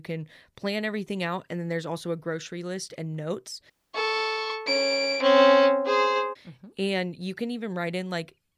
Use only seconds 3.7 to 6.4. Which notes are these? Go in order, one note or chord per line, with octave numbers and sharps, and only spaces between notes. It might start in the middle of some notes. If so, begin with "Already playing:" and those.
A4 C#6
C#4 D7
C4 C#4
G#4 C5